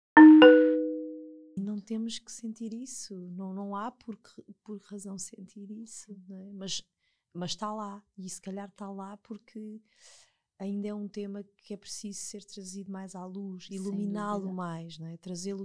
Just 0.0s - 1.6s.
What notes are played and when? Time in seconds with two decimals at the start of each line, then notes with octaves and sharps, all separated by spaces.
0.17 D#4
0.42 B4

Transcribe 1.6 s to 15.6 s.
e não temos que sentir isso. Não, não há por, que- por razão sentir isso. é? Mas, mas está lá. E se calhar está lá porque ainda é um tema que é preciso ser trazido mais à luz, iluminá-lo mais, não é? trazê-lo